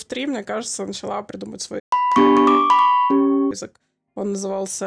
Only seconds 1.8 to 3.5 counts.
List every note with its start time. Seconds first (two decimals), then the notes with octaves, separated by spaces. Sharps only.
1.92 B5
2.12 B5
2.16 B3 D4 G4 C#6
2.37 C#6
2.47 D6
2.70 B5
2.79 C#6
3.10 C#4 G4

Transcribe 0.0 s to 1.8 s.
три, мне кажется, начала придумать свой